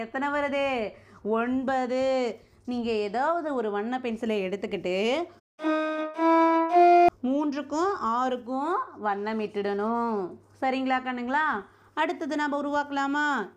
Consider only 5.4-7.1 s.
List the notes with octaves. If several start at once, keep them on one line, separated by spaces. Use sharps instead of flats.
D#4
E4
F4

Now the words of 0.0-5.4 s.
எத்தனை வருது? ஒன்பது. நீங்கள் ஏதாவது ஒரு வண்ண பென்சிலை எடுத்துக்கிட்டு